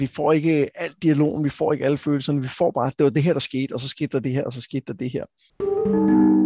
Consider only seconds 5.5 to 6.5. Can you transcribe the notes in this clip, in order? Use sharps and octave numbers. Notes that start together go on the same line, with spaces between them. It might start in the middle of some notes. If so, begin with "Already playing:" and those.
G4 G#4
A4
G3
D#4
B3 D#4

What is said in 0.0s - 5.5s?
Vi får ikke alt dialogen, vi får ikke alle følelserne, vi får bare, det var det her, der skete, og så skete der det her, og så skete der det her.